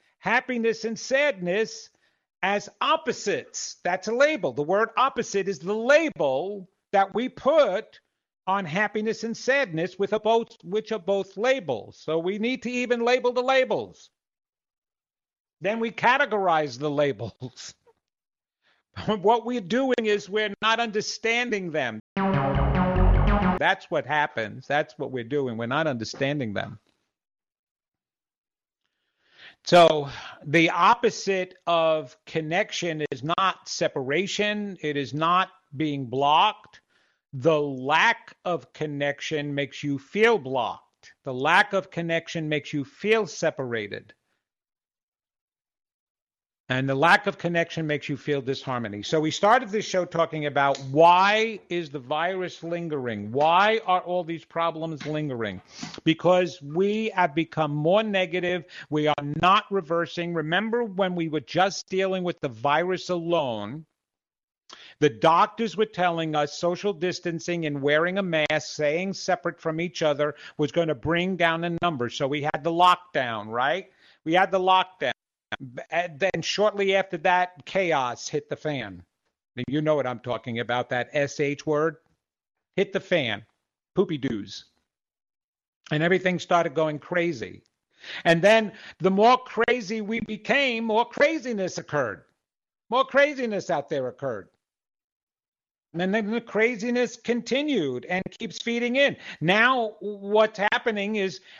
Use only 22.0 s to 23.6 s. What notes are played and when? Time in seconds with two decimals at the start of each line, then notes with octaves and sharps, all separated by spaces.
22.17 G3
22.34 C#3
22.55 A#1
22.75 F#3
22.96 F#1
23.14 G1
23.27 G#3
23.42 F#3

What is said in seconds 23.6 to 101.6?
That's what happens. That's what we're doing. We're not understanding them. So the opposite of connection is not separation, it is not being blocked. The lack of connection makes you feel blocked. The lack of connection makes you feel separated. And the lack of connection makes you feel disharmony. So we started this show talking about why is the virus lingering? Why are all these problems lingering? Because we have become more negative. We are not reversing. Remember when we were just dealing with the virus alone? The doctors were telling us social distancing and wearing a mask, staying separate from each other was going to bring down the numbers. So we had the lockdown, right? We had the lockdown. And then shortly after that, chaos hit the fan. You know what I'm talking about, that SH word. Hit the fan. Poopy doos. And everything started going crazy. And then the more crazy we became, more craziness occurred. More craziness out there occurred. And then the craziness continued and keeps feeding in. Now, what's happening is